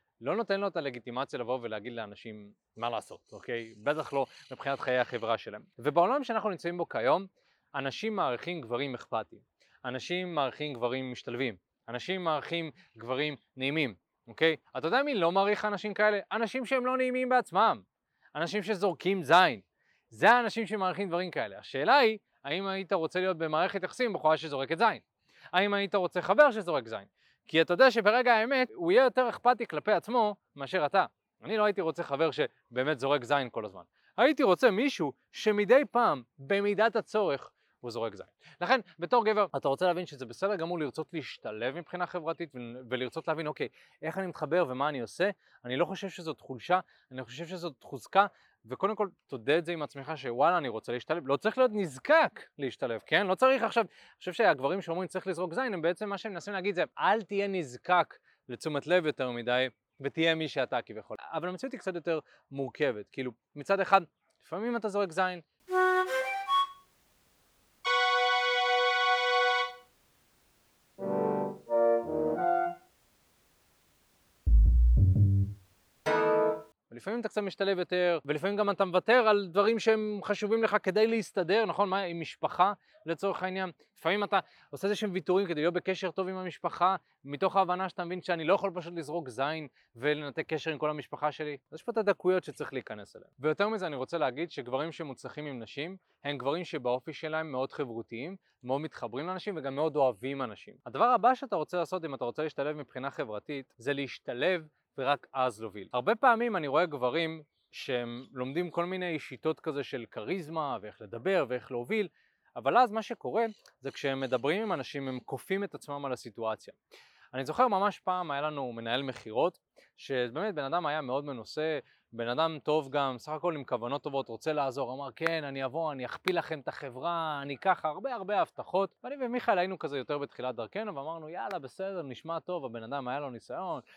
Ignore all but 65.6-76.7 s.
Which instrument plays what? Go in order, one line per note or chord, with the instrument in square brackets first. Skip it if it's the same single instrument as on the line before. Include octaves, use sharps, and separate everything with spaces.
[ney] F#4
C5
G5
C#6
[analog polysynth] B4 F#5 C#6
[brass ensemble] B2 D3 G3 A3 A#3 B4
A#3 F4 A#4 D5
E2 A#2 D#3
F3 F5 F#5
[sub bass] G#1
A#1
F#2
G2
[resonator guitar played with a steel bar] D#3 E3 A3 B3 D#4 E4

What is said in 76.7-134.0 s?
ולפעמים אתה קצת משתלב יותר, ולפעמים גם אתה מוותר על דברים שהם חשובים לך כדי להסתדר, נכון? מה, עם משפחה לצורך העניין. לפעמים אתה עושה איזה שהם ויתורים כדי להיות בקשר טוב עם המשפחה, מתוך ההבנה שאתה מבין שאני לא יכול פשוט לזרוק זין ולנתק קשר עם כל המשפחה שלי. אז יש פה את הדקויות שצריך להיכנס אליהן. ויותר מזה אני רוצה להגיד שגברים שמוצלחים עם נשים, הם גברים שבאופי שלהם מאוד חברותיים, מאוד מתחברים לאנשים וגם מאוד אוהבים אנשים. הדבר הבא שאתה רוצה לעשות אם אתה רוצה להשתלב מבחינה חברתית, זה להשתלב ורק אז להוביל. הרבה פעמים אני רואה גברים שהם לומדים כל מיני שיטות כזה של כריזמה ואיך לדבר ואיך להוביל, אבל אז מה שקורה זה כשהם מדברים עם אנשים הם כופים את עצמם על הסיטואציה. אני זוכר ממש פעם היה לנו מנהל מכירות, שבאמת בן אדם היה מאוד מנוסה, בן אדם טוב גם, סך הכל עם כוונות טובות, רוצה לעזור, אמר כן, אני אבוא, אני אכפיל לכם את החברה, אני ככה, הרבה הרבה הבטחות. ואני ומיכאל היינו כזה יותר בתחילת דרכנו, ואמרנו יאללה בסדר, נשמע טוב, הבן אדם היה לו ניסיון,